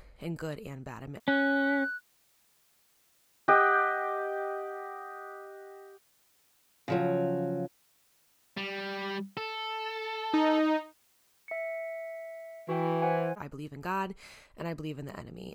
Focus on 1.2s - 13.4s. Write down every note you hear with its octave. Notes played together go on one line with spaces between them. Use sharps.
C#4 F#6
G4 D#5 F#5 G5
C#3 F3 F#3
G3
A4
D#4
E5 C#7
E3 F#4 G5
C5 F#5 G#5